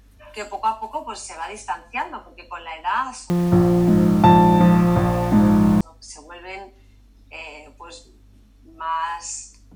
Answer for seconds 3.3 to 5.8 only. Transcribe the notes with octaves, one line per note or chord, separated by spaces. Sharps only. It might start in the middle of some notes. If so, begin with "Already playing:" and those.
Already playing: F3
A#1
G#2
A#1 A5
F3
A#1
G#2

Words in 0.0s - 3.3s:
que poco a poco pues se va distanciando, porque con la edad